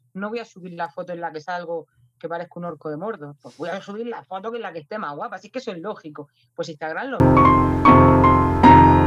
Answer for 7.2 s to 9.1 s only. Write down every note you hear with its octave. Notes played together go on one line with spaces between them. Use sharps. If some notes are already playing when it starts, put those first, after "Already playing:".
Already playing: F2 C3 D#3
C#6
C6
F2 C3 D#3 C#6
C6
F2 C3 D#3 A#5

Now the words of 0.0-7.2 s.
no voy a subir la foto en la que salgo que parezca un orco de mordo. Pues voy a subir la foto que en la que esté más guapa. Así que eso es lógico. Pues Instagram lo